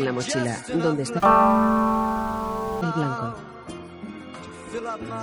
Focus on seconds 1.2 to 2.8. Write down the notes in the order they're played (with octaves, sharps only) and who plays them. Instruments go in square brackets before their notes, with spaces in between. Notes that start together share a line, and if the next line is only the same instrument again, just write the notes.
[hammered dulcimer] G3 A3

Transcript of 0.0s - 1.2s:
la mochila, donde está